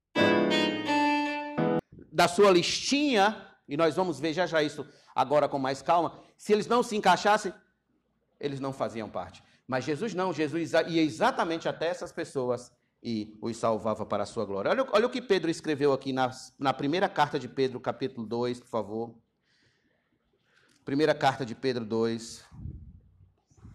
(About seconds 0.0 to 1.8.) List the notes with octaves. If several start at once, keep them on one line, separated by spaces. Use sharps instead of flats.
A2 F3 G#3 B3 D4 E4
D#4
D4
E3 G#3 B3